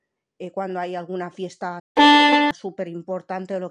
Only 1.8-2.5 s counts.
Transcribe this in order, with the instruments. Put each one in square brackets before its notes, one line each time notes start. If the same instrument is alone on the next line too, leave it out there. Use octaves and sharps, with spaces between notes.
[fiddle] D4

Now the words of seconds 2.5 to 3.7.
súper importante o lo